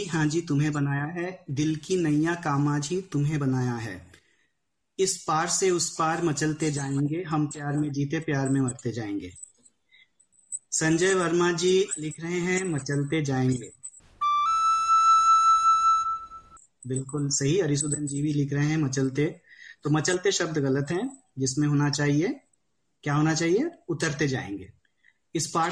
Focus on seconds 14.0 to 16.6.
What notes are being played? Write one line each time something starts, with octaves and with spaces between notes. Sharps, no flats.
D6
E6